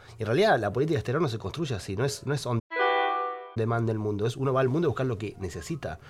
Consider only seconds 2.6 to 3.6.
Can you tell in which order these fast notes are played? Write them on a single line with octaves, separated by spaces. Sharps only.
E4 B4 G4 F#4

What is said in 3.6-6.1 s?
demand del mundo, es uno va al mundo a buscar lo que necesita.